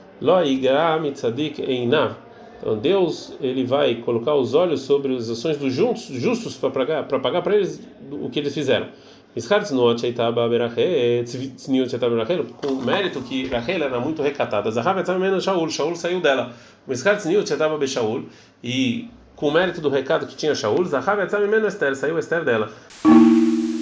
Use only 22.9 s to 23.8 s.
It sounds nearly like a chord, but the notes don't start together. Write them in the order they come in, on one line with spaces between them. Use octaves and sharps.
D#4 A#3 E4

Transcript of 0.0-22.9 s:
Lo Mitzadik Einav. Então Deus ele vai colocar os olhos sobre as ações dos justos, justos para pagar para pagar para eles o que eles fizeram. Com o mérito que Rachel era muito recatada. Shaul, Shaul saiu dela. E com o mérito do recado que tinha Shaul, Esther, saiu Esther dela.